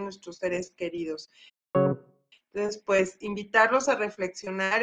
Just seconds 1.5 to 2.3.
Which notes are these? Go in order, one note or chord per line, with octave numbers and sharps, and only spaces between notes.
C#3 F#3 C#5